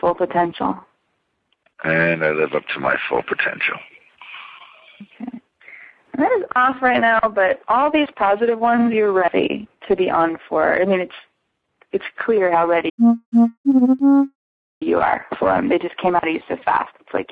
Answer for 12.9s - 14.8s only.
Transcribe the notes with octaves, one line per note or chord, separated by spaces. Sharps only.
A#3
A#3
C#4
C4
B3
C4
C#4